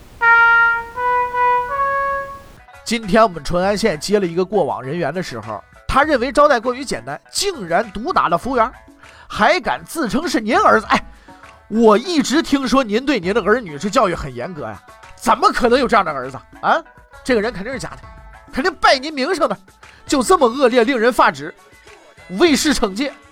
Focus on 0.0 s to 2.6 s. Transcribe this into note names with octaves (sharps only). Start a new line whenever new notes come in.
A#4
B4
B4
C#5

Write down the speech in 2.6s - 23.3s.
今天我们淳安县接了一个过往人员的时候，他认为招待过于简单，竟然毒打了服务员，还敢自称是您儿子。哎，我一直听说您对您的儿女是教育很严格呀，怎么可能有这样的儿子啊？这个人肯定是假的。”肯定败您名声的，就这么恶劣，令人发指，为师惩戒